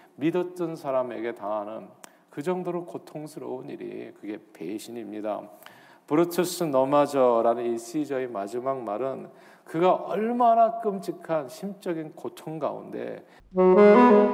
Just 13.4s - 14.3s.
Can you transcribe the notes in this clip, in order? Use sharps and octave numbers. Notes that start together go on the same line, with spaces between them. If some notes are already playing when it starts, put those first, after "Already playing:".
F#3
G#3
B3
G#3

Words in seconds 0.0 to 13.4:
믿었던 사람에게 당하는 그 정도로 고통스러운 일이 그게 배신입니다. 브루투스 너마저라는 이 시저의 마지막 말은 그가 얼마나 끔찍한 심적인 고통 가운데